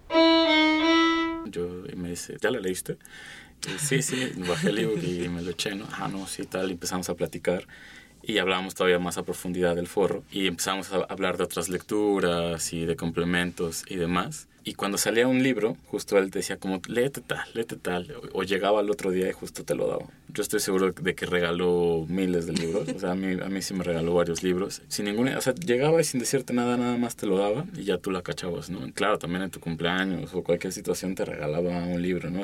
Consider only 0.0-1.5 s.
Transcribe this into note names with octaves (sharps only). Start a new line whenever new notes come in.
E4
D#4
E4